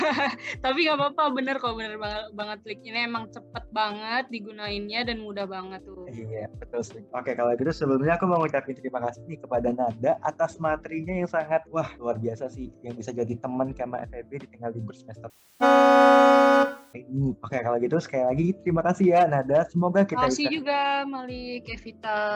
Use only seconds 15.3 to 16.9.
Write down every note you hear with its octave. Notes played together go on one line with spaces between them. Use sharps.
B3 C#4 F#5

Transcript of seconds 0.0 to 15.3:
Tapi nggak apa-apa, bener kok bener banget banget klik ini emang cepet banget digunainnya dan mudah banget tuh. Iya betul sih. Oke kalau gitu sebelumnya aku mau ngucapin terima kasih nih kepada Nada atas materinya yang sangat wah luar biasa sih yang bisa jadi teman kema FEB di tengah libur semester